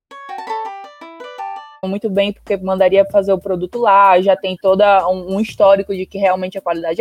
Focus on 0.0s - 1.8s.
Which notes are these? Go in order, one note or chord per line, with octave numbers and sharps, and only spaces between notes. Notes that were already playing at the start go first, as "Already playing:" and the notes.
C#5
F#4 G5
A5
A4 C#5 B5
G4 B5
D5
E4
B4 D5
G4 A5
D5